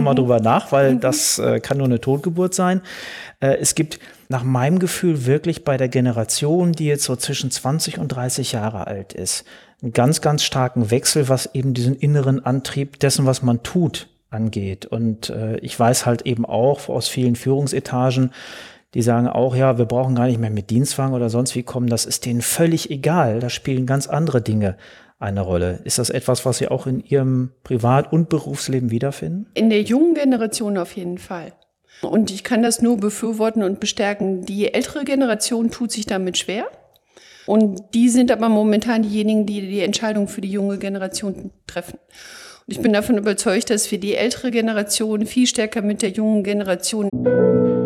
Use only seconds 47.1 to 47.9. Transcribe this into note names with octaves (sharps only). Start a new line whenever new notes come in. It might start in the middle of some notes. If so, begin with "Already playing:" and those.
B1
B4
F#3
A4
B1